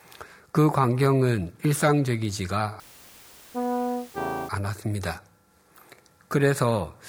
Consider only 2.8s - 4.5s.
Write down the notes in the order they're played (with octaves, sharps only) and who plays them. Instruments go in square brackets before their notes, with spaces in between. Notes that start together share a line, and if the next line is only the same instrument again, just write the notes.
[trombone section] B3
E2 C#3 A3 G4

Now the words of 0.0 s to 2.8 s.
그 광경은 일상적이지가